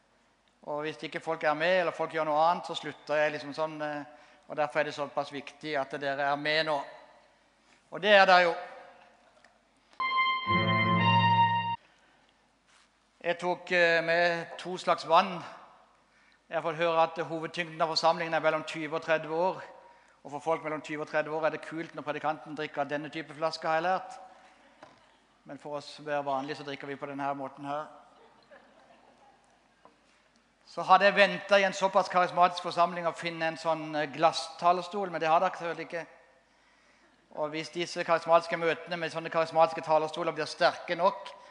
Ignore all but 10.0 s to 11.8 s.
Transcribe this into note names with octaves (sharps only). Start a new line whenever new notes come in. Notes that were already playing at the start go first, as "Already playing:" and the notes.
Already playing: C6
A2 F3 C6
A#5